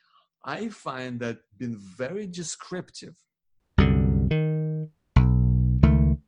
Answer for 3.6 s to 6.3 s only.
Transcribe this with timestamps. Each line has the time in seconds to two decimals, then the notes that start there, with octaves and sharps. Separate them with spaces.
3.78 C2 F#2 D3
4.31 D#3
5.16 B1
5.83 C#2 D#3 A3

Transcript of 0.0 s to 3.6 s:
I find that being very descriptive